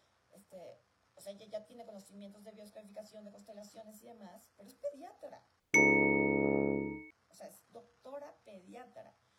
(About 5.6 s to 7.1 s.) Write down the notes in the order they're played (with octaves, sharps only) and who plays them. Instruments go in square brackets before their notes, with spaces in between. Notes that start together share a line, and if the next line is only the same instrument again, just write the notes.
[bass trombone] C#2 [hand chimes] D#4 A4 A#5 [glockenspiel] C#7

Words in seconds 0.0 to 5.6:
este, o sea, ella ya tiene conocimientos de bioscodificación, de constelaciones y demás, pero es pediatra,